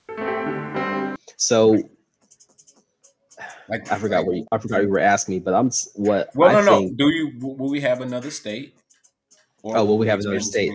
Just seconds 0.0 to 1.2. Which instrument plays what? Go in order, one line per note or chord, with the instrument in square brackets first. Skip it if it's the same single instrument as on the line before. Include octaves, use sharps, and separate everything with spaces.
[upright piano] A4
A3 C4
G4
D3
G3 C4